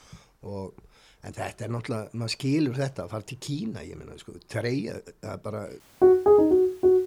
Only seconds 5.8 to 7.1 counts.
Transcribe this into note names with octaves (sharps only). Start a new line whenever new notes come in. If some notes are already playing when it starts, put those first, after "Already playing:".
F#4
G#4
D#4
F#4
F#4